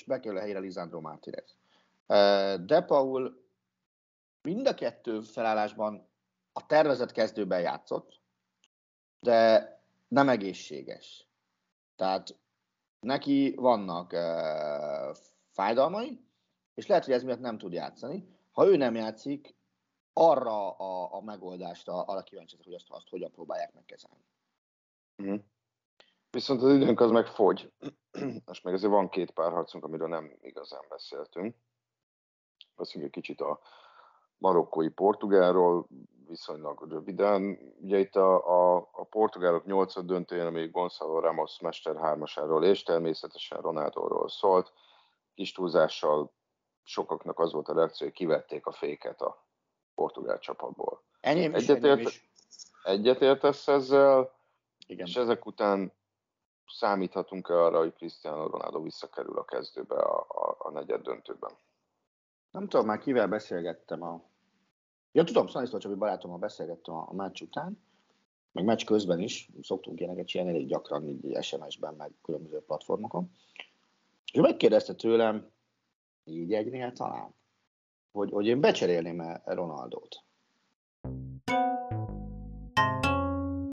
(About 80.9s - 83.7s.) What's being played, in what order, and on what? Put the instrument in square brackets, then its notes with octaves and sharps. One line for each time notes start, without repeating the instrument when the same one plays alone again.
[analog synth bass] C2
[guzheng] B3 [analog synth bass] C4 [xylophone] C5 C#7 F#7
[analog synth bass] A2
G#1
[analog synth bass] G#2 [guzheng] C3 [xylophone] A5 C6 A#6
[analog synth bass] F2 [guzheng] C#4 [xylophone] E7